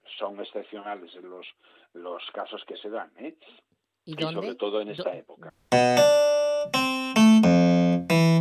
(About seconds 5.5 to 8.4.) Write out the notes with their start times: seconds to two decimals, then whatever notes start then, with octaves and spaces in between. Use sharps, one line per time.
5.72 B2
5.97 D4
6.74 C4
7.16 A3
7.44 F2
8.10 E3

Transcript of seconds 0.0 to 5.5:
Son excepcionales los, los casos que se dan. ¿eh? ¿Y, sobre todo en esta época.